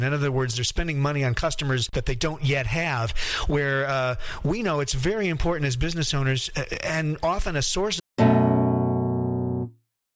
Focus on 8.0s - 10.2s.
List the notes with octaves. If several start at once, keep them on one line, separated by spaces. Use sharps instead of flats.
F#2 B2 A3 C#4